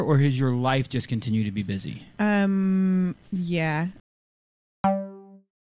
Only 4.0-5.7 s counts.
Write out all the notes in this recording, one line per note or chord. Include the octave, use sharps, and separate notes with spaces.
G3